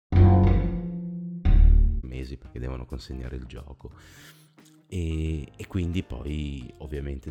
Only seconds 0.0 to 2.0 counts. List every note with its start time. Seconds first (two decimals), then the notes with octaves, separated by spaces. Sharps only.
0.12 F#1 F4
0.43 E3 F3
1.45 D1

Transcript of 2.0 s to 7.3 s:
mesi perché devono consegnare il gioco e, e, quindi poi ovviamente